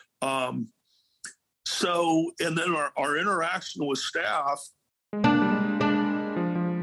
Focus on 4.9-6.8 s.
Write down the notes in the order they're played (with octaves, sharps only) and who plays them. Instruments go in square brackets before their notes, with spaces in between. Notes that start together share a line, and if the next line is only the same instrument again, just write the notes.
[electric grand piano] G#3
[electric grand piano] A#3 [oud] D4
[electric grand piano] G3
G#3
[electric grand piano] G#3 [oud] D4
[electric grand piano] F3
F3